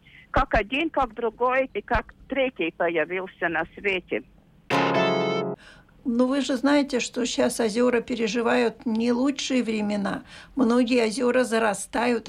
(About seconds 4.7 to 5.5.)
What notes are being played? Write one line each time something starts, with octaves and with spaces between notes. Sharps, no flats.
C#3 F3 G#3 F#4 A4 A#4
F#3 E4 A4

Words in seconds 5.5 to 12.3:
Но вы же знаете, что сейчас озера переживают не лучшие времена. Многие озера зарастают,